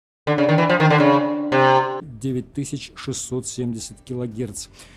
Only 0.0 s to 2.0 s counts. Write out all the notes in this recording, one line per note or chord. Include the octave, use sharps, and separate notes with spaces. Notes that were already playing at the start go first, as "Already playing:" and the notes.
D3
C#3
D#3
E3
F3
D#3
D3
C#3
C3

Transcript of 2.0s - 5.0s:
9670 килогерц.